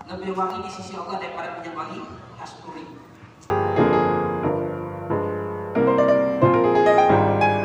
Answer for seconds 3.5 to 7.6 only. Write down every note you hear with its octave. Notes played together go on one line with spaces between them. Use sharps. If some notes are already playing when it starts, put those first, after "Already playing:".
Already playing: G1 G2 F3 A#3 G4 G#4
G1 F2 D3 F3 A#3 G#4
G#4
G1 G2 F3 A#4
G2 F3 G#3
C2 C3 G3 A#3 A#4
C5
D5
D5
A#2 F3 C4 F4 C5
A#4
G#4
G#4
D#5
G5
G#1 G#2 G3 D4 F4
G#5